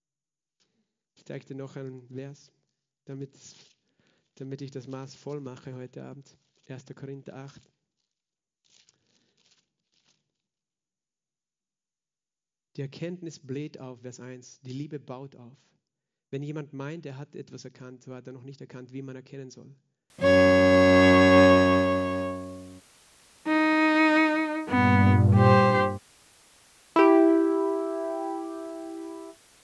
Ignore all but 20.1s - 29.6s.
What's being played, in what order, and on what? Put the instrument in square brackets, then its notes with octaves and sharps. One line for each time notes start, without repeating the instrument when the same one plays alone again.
[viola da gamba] F#2 C#5
[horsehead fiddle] D#4
[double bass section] G2 A#2 [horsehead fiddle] B3
[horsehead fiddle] G4 C5
[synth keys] E4 G4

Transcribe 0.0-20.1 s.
Ich zeige dir noch einen Vers damit, damit ich das Maß voll mache heute Abend. 1. Korinther 8. Die Erkenntnis bläht auf, Vers 1. Die Liebe baut auf. Wenn jemand meint, er hat etwas erkannt, so hat er noch nicht erkannt, wie man erkennen soll.